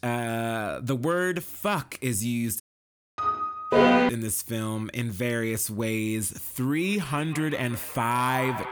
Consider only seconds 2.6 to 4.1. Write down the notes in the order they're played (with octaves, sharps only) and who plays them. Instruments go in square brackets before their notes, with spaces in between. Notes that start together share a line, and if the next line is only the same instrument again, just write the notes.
[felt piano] D#6
[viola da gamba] F#3 B3 G4 [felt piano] B4 D#5 F5